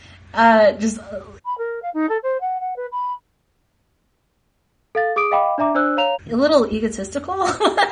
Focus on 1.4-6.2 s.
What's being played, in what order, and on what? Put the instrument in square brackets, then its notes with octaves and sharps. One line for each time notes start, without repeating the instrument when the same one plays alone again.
[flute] B5
A#4
F5
D#4
A4
C5
F#5
F#5
B4
B5
[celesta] A4 F5 A6
G#4 D6 D#6 D7
D#5 F5 G5 B5 D6
D4 D5 E5 A#5 D6
D4 C5 D5 E6 F#6
C#5 F5 A#5 F7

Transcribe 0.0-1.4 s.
uh, just a